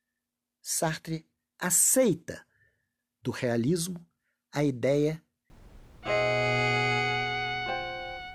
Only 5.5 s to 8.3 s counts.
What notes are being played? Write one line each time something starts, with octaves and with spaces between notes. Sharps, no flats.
B2 E4 G#4 C5 D#5 F#5
F4 C5 G5